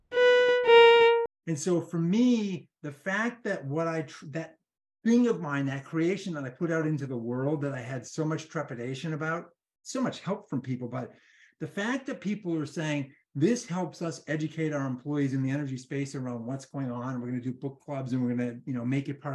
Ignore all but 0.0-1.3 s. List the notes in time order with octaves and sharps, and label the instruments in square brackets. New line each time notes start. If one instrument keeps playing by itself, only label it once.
[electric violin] B4
A#4